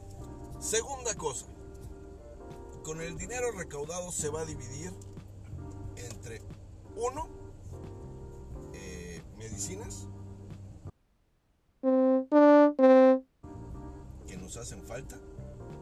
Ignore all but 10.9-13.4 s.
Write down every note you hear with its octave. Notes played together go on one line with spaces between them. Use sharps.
C4
D4
C4